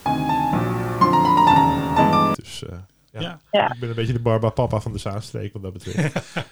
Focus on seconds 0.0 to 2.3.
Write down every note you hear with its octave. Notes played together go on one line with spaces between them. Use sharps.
D2 C3 D#3 G#5
A5
A#1 A#2 F#3
F2 D3 F3 C6
A#5
B5
A#5
E1 D#2 C#3 A5
A#5
G2 E3 G#3 B3 A5
D6